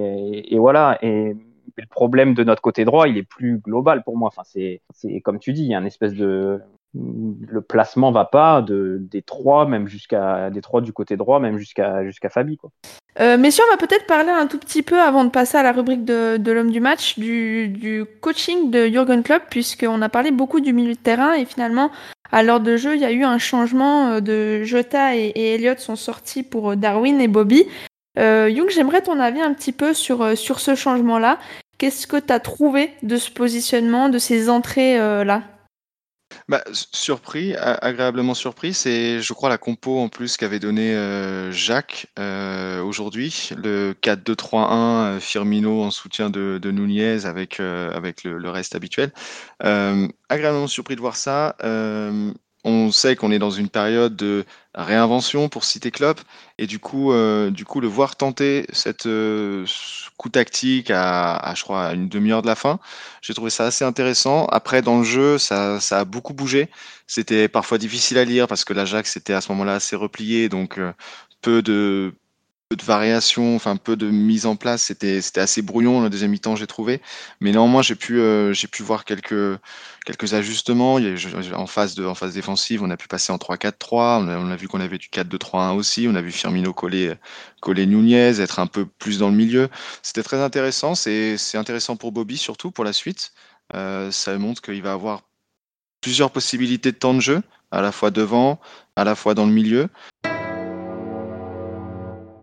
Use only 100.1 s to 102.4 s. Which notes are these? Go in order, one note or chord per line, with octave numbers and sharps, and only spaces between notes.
F#2 A2 E4